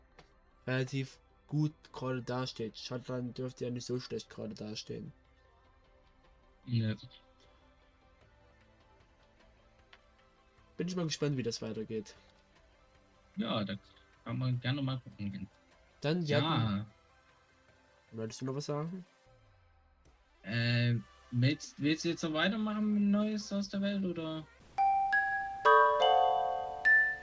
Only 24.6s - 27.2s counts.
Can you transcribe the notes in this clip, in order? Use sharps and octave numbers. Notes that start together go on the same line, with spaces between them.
G5
G#6
A4 D5 B5 C#6 D#6 G6
A4 C5 F5 F#5 A5 F#7
A6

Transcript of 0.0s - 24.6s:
relativ gut gerade dasteht. Schottland dürfte ja nicht so schlecht gerade dastehen. Ne. Bin ich mal gespannt, wie das weitergeht. Ja, da kann man gerne mal gucken. Dann, ja. Wolltest du noch was sagen? äh, willst, willst du jetzt noch weitermachen mit Neues aus der Welt oder?